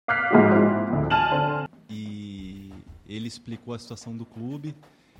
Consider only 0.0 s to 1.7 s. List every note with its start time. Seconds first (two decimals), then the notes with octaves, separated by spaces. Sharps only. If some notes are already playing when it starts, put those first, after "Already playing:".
0.08 F5 D6 F6 F#6 B6 C7
0.31 G#2 F3 G#3 D#4 F#4
0.52 C4 E4
0.90 D2 A2
1.10 G#5 A5 F6 D#7 E7 F#7
1.31 D3 C4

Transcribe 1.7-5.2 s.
e ele explicou a situação do clube.